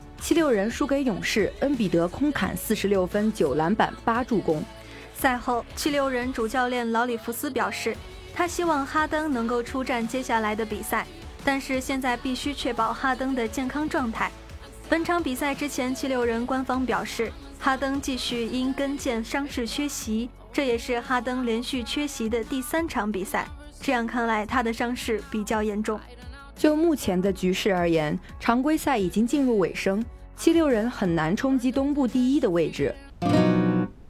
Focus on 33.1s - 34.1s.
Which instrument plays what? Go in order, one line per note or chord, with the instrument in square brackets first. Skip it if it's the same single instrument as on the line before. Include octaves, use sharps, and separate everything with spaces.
[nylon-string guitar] F3
D4
B2
D#4
F#3